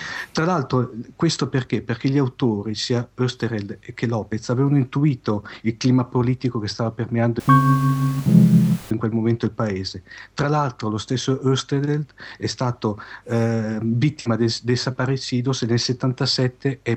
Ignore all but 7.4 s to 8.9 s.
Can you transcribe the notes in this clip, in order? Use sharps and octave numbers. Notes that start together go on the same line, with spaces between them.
C#3 C4 C#6 G6
C3 E3 F3 G#3